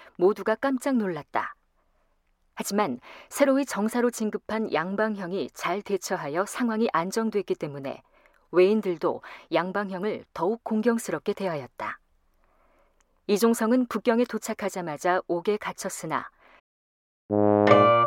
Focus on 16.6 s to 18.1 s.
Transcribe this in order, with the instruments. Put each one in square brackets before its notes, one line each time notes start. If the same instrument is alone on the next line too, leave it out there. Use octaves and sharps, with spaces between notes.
[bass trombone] G#2
[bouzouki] A#2 D5